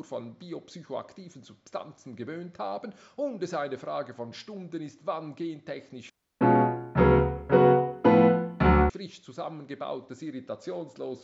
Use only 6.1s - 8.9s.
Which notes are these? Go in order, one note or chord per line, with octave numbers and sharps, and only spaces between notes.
B2 G#3 C#4 F4
D2 C#3 F#3 B3
C#3 F#3 B3 F#4
A2 F3 B3 F4 B4
D2 D3 F#3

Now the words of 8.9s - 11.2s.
frisch zusammengebautes irritationslos